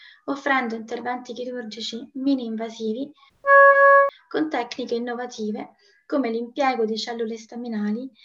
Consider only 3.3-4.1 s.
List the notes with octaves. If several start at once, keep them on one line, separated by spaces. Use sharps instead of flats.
C#5
C#5